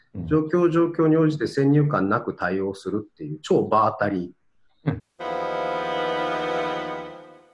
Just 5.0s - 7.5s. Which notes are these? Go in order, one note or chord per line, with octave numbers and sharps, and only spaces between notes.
D#2 E3 F3 G#3 B3